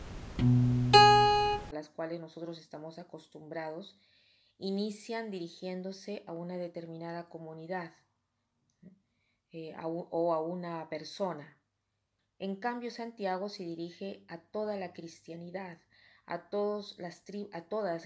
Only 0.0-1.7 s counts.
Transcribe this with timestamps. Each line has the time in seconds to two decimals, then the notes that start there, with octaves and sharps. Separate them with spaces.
0.39 B2
0.94 G#4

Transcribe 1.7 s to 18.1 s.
las cuales nosotros estamos acostumbrados, inician dirigiéndose a una determinada comunidad eh, o a una persona. En cambio, Santiago se dirige a toda la cristianidad, a, todos las a todas